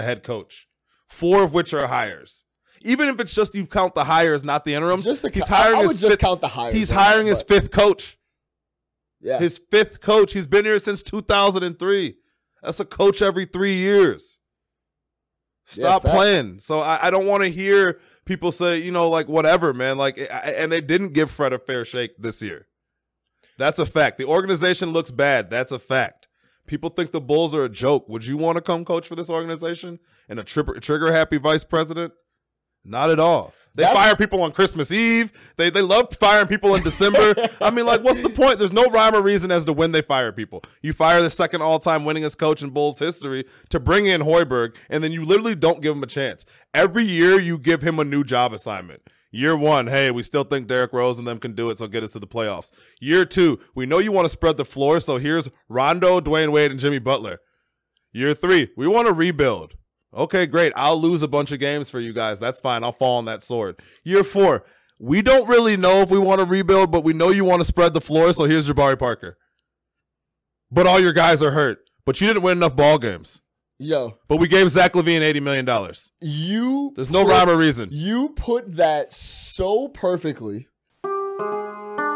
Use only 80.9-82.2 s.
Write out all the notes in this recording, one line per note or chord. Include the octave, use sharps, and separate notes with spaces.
G4
G#3
G#4
D4